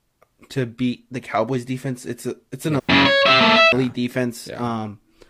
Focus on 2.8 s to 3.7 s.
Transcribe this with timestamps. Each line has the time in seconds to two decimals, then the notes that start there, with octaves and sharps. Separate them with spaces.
2.90 F#2 C#3
3.06 C#5
3.26 G4 E5
3.41 A3 A#3
3.56 E5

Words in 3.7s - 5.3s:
elite defense. Yeah. Um,